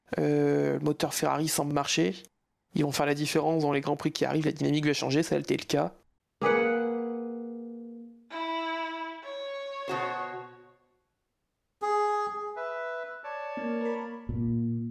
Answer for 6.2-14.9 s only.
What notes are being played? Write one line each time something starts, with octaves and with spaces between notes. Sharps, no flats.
A#3 G#4 B4 F#5
E4
C#5
B2 F#4 C5
G#4
B4 E5
C#5 D5 A5
A#3
A#4 B5
A#2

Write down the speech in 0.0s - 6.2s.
Euh, le moteur Ferrari semble marcher. Ils vont faire la différence dans les Grands Prix qui arrivent, la dynamique va changer, ça a été le cas.